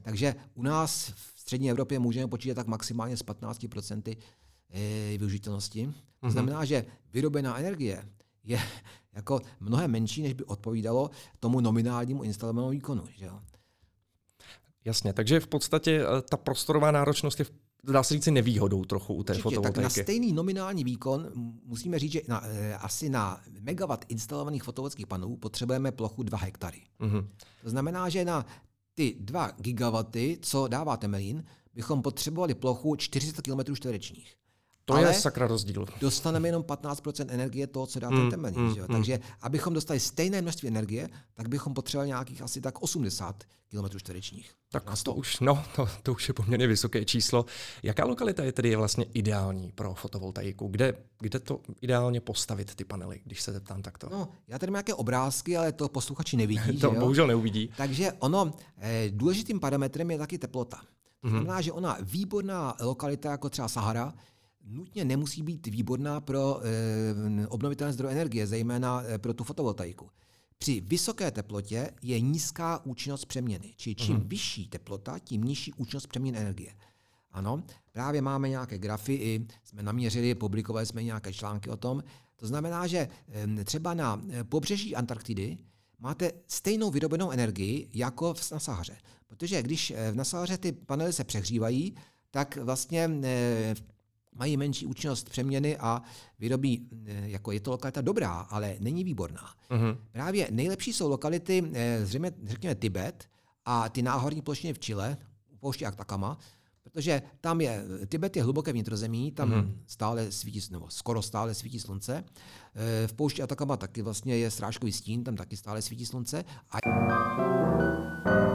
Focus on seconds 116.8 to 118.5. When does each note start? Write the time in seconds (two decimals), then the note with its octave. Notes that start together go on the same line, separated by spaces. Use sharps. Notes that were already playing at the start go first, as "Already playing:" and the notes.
116.83 G1 A#2 F#5 D7
117.10 C6 D6 D#6 G6
117.37 C3 F#3 E5
117.60 D#2 D#3 E3 F#3
117.80 F#6
118.25 A#1 G2 D4 C5 D#5 F#6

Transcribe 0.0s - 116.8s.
Takže u nás v střední Evropě můžeme počítat tak maximálně s 15% eh, využitelnosti. Mm-hmm. To mhm. znamená, že vyrobená energie je jako mnohem menší, než by odpovídalo tomu nominálnímu instalovanému výkonu. Že Jasně, takže v podstatě eh, ta prostorová náročnost je v dá se říct nevýhodou trochu u té Určitě, fotovoltaiky. Tak na stejný nominální výkon musíme říct, že na, e, asi na megawatt instalovaných fotovoltaických panelů potřebujeme plochu 2 hektary. Mm-hmm. To znamená, že na ty 2 gigawaty, co dává Temelín, bychom potřebovali plochu 40 km čtverečních. To Ale je sakra rozdíl. Dostaneme jenom 15% energie toho, co dá ten mm, temelín. Mm, mm. Takže abychom dostali stejné množství energie, tak bychom potřebovali nějakých asi tak 80 km čtverečních. Tak to už, no, to, to už je poměrně vysoké číslo. Jaká lokalita je tedy vlastně ideální pro fotovoltaiku? Kde, kde to ideálně postavit, ty panely, když se zeptám takto? No, já tady mám nějaké obrázky, ale to posluchači nevidí. to bohužel neuvidí. Takže ono, eh, důležitým parametrem je taky teplota. To mhm. znamená, že ona výborná lokalita, jako třeba Sahara, nutně nemusí být výborná pro e, obnovitelné zdroje energie, zejména e, pro tu fotovoltaiku. Při vysoké teplotě je nízká účinnost přeměny, čili čím mm. vyšší teplota, tím nižší účinnost přeměny energie. Ano, právě máme nějaké grafy, i jsme naměřili, publikovali jsme nějaké články o tom. To znamená, že třeba na e, pobřeží Antarktidy máte stejnou vyrobenou energii jako na Sahaře. Protože když v Sahaře ty panely se přehřívají, tak vlastně mají menší účinnost přeměny a vyrobí, eh, jako je to lokalita dobrá, ale není výborná. Uh-huh. Právě nejlepší jsou lokality, eh, zřejmě, řekněme Tibet a ty náhorní plošiny v Chile, u pouště Atacama, protože tam je, Tibet je hluboké vnitrozemí, tam uh-huh. stále svítí, nebo skoro stále svítí slunce. Eh, v poušti Atacama taky vlastně je srážkový stín, tam taky stále svítí slunce a